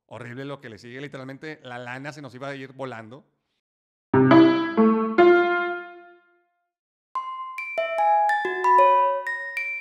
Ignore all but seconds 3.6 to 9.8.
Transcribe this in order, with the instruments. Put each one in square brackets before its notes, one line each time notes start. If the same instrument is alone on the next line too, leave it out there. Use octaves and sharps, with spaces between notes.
[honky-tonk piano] C3
E4
A3
F4
[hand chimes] C6
D7
E5
G#5
A6
F#4
B5
C#5
A#6
D7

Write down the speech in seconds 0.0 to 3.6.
horrible lo que le sigue. Literalmente la lana se nos iba a ir volando.